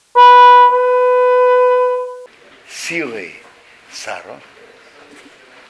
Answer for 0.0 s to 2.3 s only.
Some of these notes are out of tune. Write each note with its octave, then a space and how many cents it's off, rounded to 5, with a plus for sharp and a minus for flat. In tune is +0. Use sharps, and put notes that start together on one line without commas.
B4 -5
B4 +20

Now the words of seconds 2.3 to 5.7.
силой Сару.